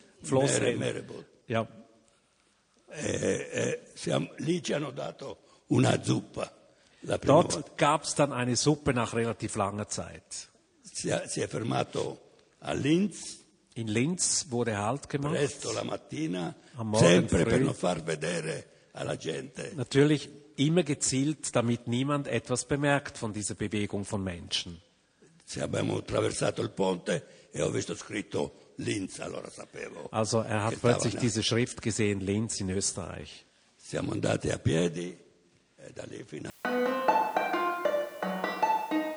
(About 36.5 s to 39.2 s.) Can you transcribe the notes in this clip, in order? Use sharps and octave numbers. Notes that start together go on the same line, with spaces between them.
B3
C4
A5
G5
F4
D5
F#3
G4
A5
D#4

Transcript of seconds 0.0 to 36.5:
Floß Mere, Mereboot. Ja. E, e siamo- lì ci hanno dato una zuppa. Dort gab es dann eine Suppe nach relativ langer Zeit. Si, è- si è fermato a Linz In Linz wurde Halt gemacht. presto la mattina, Am Morgen sempre per früh. non far vedere alla gente Natürlich immer gezielt, damit niemand etwas bemerkt von dieser Bewegung von Menschen. Se abbiamo attraversato il ponte e ho visto scritto Linz, allora sapevo. Also er hat plötzlich diese Schrift gesehen, Linz in Österreich. Siamo andati a piedi e da lì fino